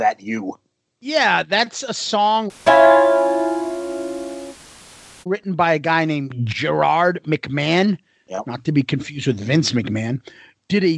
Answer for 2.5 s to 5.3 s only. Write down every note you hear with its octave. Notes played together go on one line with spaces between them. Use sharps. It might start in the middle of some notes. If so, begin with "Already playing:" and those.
C#4 E4 F4 G#5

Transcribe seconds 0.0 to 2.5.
That You"? Yeah, that's a song